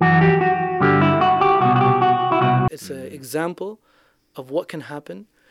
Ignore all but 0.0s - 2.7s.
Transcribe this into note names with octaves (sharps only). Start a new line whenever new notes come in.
F#2 E3 F#4
G4
F#4
G2 D3 G4
E4
F#4
G4
C2 B2 F#4
F#4
G4
F#4
E4
C2 B2 F#4